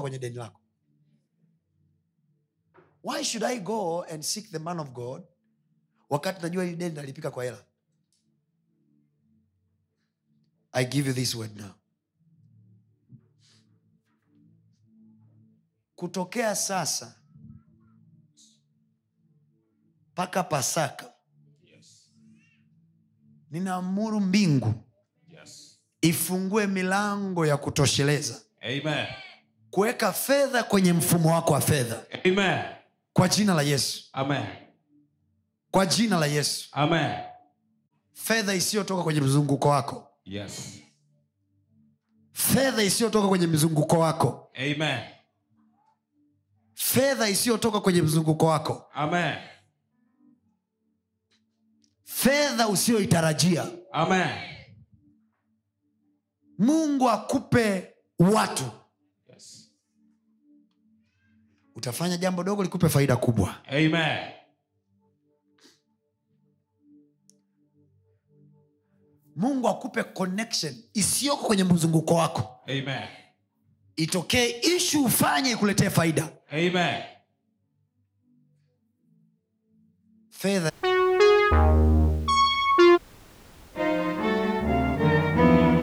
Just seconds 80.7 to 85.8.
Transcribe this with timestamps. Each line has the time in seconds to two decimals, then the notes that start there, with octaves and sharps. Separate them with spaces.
80.83 F#4
81.19 G#4
81.51 D#2
82.28 C#6
82.78 F4
83.76 F3 D#4 F4 C5
84.16 G3 A3 F#4 A4
84.62 D2 C3 F5
84.98 F#2 D3 D#3 A3 A#4
85.32 D#2 D3 E3 F3 B3 E4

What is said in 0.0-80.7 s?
kwenye deni lako. Why should i go and seek the man of god wakati najua hili deni nalipika kwa hela? I give you this word now. Kutokea sasa mpaka pasaka Yes. ninaamuru mbingu Yes. ifungue milango ya kutosheleza kuweka fedha kwenye mfumo wako wa fedha kwa jina la yesu Amen. kwa jina la yesu Amen. fedha isiyotoka kwenye mzunguko wako Yes. fedha isiyotoka kwenye mzunguko wako Amen. fedha isiyotoka kwenye mzunguko wako Amen. Fedha usiyoitarajia Amen. mungu akupe watu Yes. utafanya jambo dogo likupe faida kubwa Amen. mungu akupe connection isiyoko kwenye mzunguko wako Amen. itokee ishu ufanye ikuletee faida Amen. Fedha